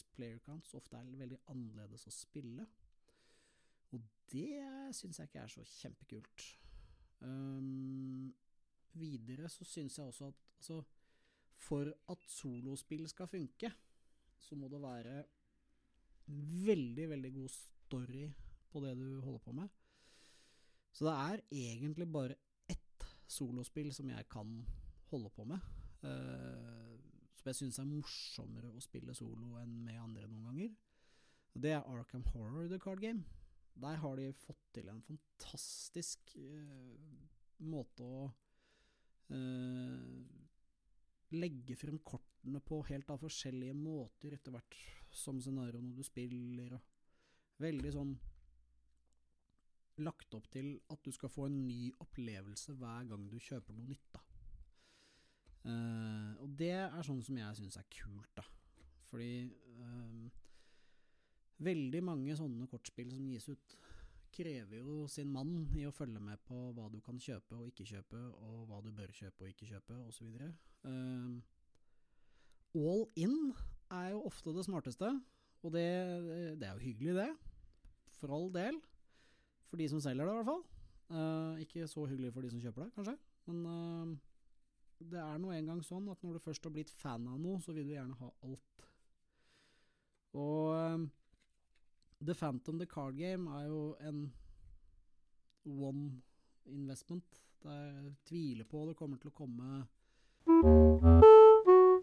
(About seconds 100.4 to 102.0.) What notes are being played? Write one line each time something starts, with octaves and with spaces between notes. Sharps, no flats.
E4
D#2
E2
A4
F#4